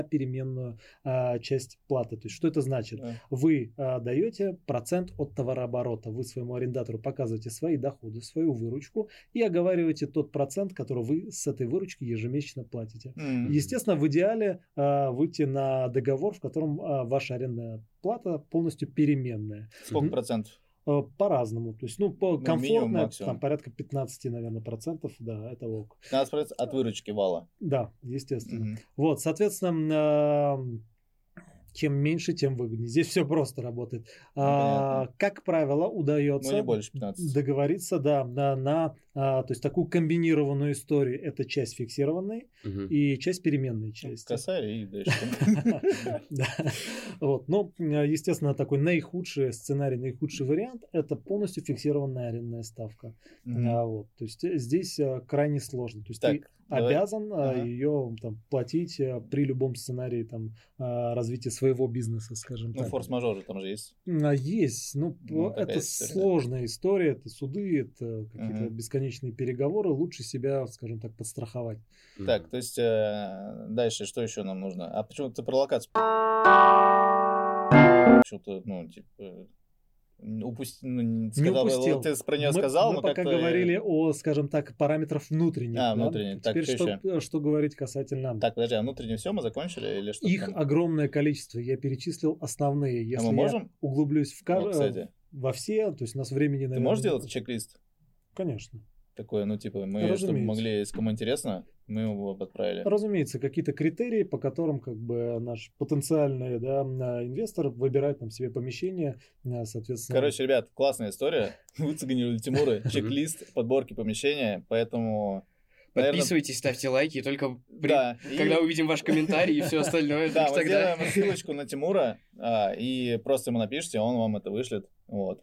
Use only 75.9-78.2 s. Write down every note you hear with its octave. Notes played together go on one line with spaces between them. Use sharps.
A3 A#5
G3 F#4
B2 D3 B3 D4 F5 A5
F4
A#3 C4 F#4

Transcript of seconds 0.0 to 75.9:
переменную а, часть платы. То есть что это значит? Да. Вы а, даете процент от товарооборота, вы своему арендатору показываете свои доходы, свою выручку и оговариваете тот процент, который вы с этой выручки ежемесячно платите. Mm-hmm. Естественно, в идеале а, выйти на договор, в котором а, ваша арендная плата полностью переменная. Сколько mm-hmm. процентов? Э, по-разному. То есть, ну, по ну, комфортно, там порядка 15, наверное, процентов, да, это ок. 15% от выручки вала. Да, естественно. Угу. Вот, соответственно, чем меньше, тем выгоднее. Здесь все просто работает. Ну, а, как правило, удается ну, больше 15. договориться да, на, на а, то есть такую комбинированную историю. Это часть фиксированной угу. и часть переменной части. Косарь и дальше. Вот. Но, естественно, такой наихудший сценарий, наихудший вариант– это полностью фиксированная арендная ставка. А, вот. То есть здесь а, крайне сложно. То есть ты обязан ее там, платить при любом сценарии там, развития своего бизнеса, скажем ну, так. форс-мажор же там же есть. А, есть. Ну, ну это история, сложная да. история, это суды, это какие-то угу. бесконечные переговоры. Лучше себя, скажем так, подстраховать. Так, то есть э, дальше что еще нам нужно? А почему ты про локацию